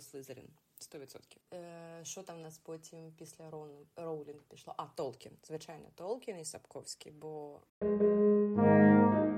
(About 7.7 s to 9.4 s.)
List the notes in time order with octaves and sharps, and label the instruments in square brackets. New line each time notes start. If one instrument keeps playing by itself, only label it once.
[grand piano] G#3
G#3
[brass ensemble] G#2 D#3 A#3
[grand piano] D#4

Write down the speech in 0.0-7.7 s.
Слизерін. 100%. Е, Що там у нас потім після Рон, Роулінг пішло? А, Толкін. Звичайно, Толкін і Сапковський, бо